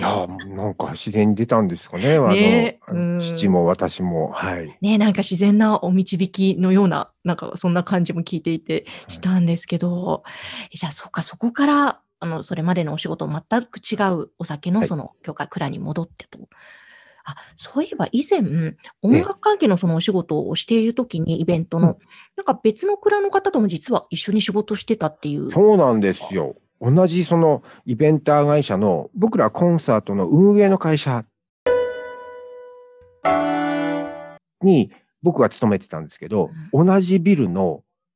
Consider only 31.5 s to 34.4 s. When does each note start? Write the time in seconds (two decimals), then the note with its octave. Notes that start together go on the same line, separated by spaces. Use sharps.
31.66 B4 D#5
33.25 E3 D4 G4 E5 F#5 G#5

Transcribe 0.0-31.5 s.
や、なんか自然に出たんですかね。ねあの、うん父も私も、はい。ね、なんか自然なお導きのような、なんかそんな感じも聞いていてしたんですけど、じゃあそうか、そこから、あの、それまでのお仕事全く違うお酒のはいその教会蔵に戻ってと。あ、そういえば以前、音楽関係のそのお仕事をしているときにイベントの、うんなんか別の蔵の方とも実は一緒に仕事してたっていう。そうなんですよ。同じそのイベンター会社の、僕らコンサートの運営の会社